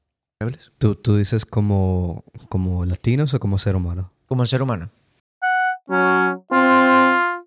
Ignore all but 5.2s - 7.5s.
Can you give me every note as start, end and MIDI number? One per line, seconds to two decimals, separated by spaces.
5.43 5.71 78
5.90 6.33 54
5.90 6.29 61
6.52 7.16 60
6.52 7.37 65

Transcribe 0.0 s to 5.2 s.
¿Tú, tú dices como, como latinos o como ser humano? Como ser humano.